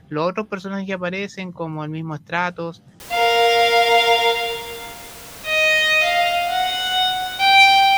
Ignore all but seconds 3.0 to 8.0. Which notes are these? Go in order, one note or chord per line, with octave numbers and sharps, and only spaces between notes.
A#4 F5
D#5
F5
F#5
G5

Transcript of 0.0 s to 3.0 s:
Los otros personajes que aparecen, como el mismo Stratos,